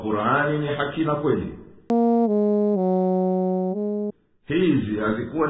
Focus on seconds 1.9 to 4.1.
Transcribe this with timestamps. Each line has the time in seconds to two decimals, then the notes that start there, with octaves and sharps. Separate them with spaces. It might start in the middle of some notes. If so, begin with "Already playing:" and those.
Already playing: A#3
2.27 G#3
2.76 F#3
3.74 G#3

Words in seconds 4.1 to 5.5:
hizi hazikuwa